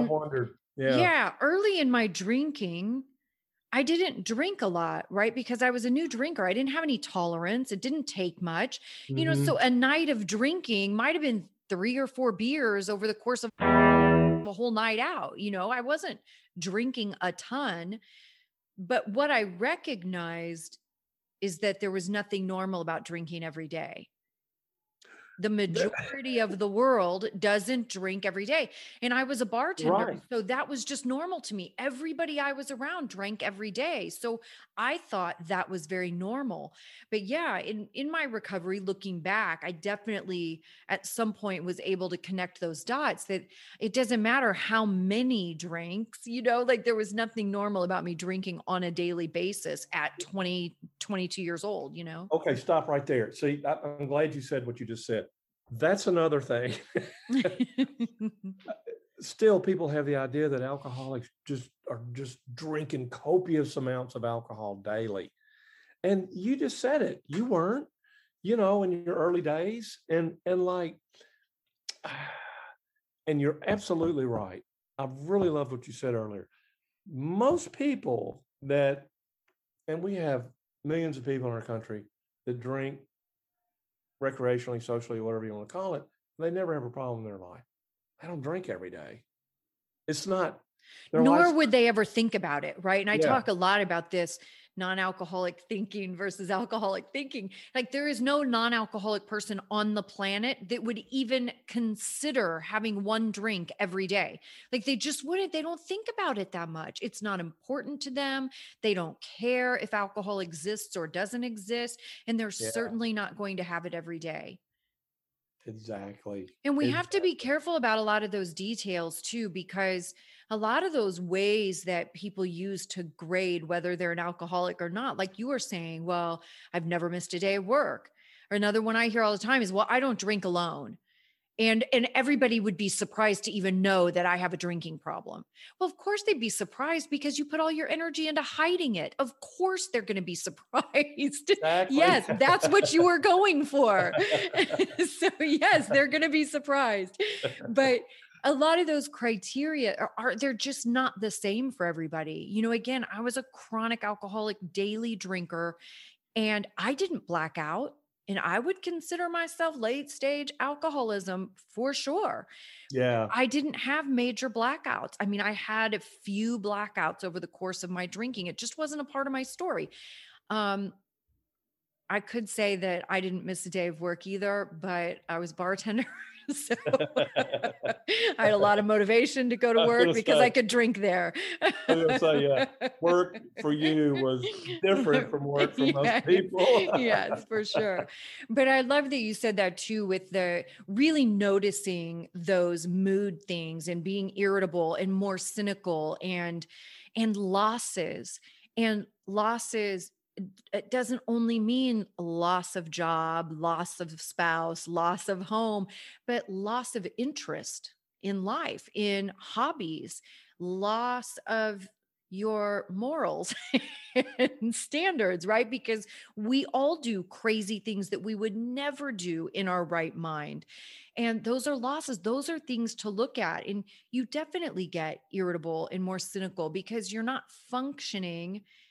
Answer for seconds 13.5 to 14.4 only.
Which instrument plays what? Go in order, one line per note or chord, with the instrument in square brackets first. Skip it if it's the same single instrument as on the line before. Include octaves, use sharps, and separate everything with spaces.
[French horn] E2 [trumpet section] G3 [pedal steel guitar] G#3 B3 E4
[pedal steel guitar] E3